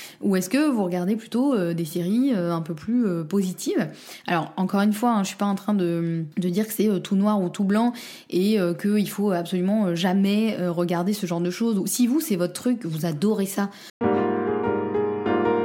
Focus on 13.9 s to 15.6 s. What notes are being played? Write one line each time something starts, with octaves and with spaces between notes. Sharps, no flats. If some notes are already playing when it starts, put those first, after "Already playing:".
G#2 G3 A#3
F4
G#4
G#2 G3 A#3 A#4
G#4
G#2 G3 A#3 F4
A#4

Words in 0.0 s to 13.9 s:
ou est-ce que vous regardez plutôt des séries un peu plus positives? Alors encore une fois, hein, je suis pas en train de, de dire que c'est tout noir ou tout blanc et qu'il faut absolument jamais regarder ce genre de choses. Si vous c'est votre truc, vous adorez ça,